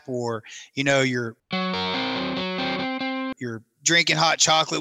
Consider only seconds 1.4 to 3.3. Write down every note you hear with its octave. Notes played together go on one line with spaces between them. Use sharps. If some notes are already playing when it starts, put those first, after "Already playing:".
F#3
A#4
C4
F#3
F#3
C4
C4
C4